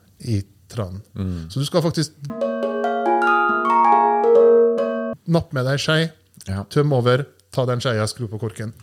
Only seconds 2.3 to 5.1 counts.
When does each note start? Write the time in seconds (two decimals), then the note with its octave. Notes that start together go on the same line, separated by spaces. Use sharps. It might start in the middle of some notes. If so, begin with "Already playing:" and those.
Already playing: A#3
2.41 C#5
2.63 G#4 C#5
2.84 F5
3.06 F4 G#5
3.22 F6
3.27 D#6
3.49 A#3
3.65 C#6
3.70 A#5
3.85 G#5
3.92 G#4 F5
4.24 A#4
4.35 A#3 C#5
4.78 A#3 C#5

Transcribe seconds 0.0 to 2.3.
i tranen. Så du skal faktisk